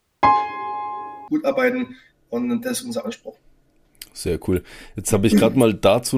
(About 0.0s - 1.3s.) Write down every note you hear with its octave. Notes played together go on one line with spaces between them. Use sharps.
G#5 C6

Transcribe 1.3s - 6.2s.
gut arbeiten und das ist unser Anspruch. Sehr cool. Jetzt habe ich gerade mal dazu